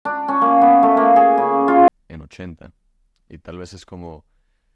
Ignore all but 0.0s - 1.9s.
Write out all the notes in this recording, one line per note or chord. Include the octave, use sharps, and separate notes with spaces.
D4
C#4
A#3
B3
A3
A#3
G#4
C#3
F4